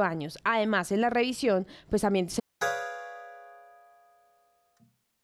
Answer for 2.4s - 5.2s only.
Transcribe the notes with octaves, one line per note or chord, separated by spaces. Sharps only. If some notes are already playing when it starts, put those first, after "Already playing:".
G#4 B4 C#5 D5 F5 D#6